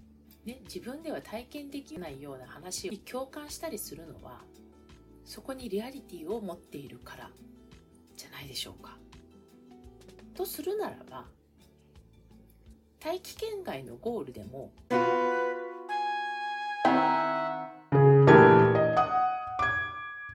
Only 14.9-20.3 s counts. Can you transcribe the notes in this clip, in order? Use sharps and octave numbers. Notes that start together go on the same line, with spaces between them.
B3 F4 F#4 B4
G#5
D#3 C4 E4 E5 F#5 G5 A#5
C#3 G#4
A#1 E3 A3 G4 A#4 G#6
D#5
F#5 D#6
D6 G#6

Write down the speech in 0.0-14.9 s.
ね、自分では体験できないような話に共感したりするのはそこにリアリティを持っているからじゃないでしょうか。とするならば大気圏外のゴールでも